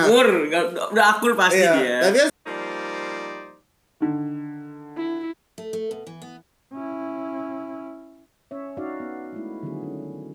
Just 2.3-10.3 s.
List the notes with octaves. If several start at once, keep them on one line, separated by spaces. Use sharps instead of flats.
F3 G3 A#3 D#4 C5 D5
D3 D#3
E4
A3
A3
B2
E3
B3
C#4 E4
C#4 C#5 E5
C#4 D#4 F#4 D5 E5 F5
B3
G#3 A3 E4
D3 D#3 F#3 G3 B3 G#4
C#4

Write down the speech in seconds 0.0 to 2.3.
akur, nggak- udah akur pasti Iya, dia. tapi kan